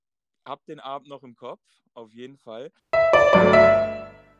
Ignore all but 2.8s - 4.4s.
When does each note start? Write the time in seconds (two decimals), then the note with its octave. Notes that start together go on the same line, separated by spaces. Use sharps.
2.93 E5
3.13 D5
3.33 G1 G2 F#3 A3 D5
3.53 E5